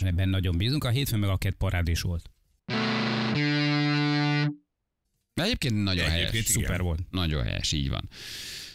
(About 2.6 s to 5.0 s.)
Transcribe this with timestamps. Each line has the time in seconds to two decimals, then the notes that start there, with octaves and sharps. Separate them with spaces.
2.70 B2 A3
3.35 D3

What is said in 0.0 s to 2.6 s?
Ebben nagyon bízunk. A hétfőn meg a két parádés volt.